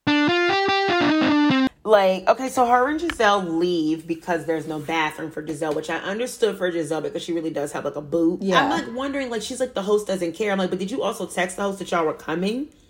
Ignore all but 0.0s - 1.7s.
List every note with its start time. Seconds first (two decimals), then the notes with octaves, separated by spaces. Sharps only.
0.07 D4
0.29 F4
0.49 G4
0.69 G4
0.90 F4
1.01 D4
1.09 D#4
1.22 C4
1.29 D4
1.51 C4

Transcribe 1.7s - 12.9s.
like, okay, so her and Gizelle leave because there's no bathroom for Gizelle, which I understood for Gizelle because she really does have like a boot. Yeah. I'm like wondering, like, she's like the host doesn't care. I'm like, but did you also text the host that y'all were coming?